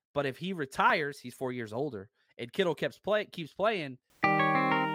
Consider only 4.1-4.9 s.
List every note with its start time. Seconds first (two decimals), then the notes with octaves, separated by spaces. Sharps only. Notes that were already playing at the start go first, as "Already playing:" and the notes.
4.23 D#3 G3 G4
4.39 C#5
4.55 C4
4.71 A#4